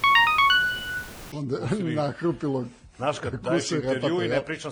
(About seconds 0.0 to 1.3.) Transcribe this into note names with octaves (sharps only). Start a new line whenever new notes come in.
C#6
A#5
D#6
C#6
F#6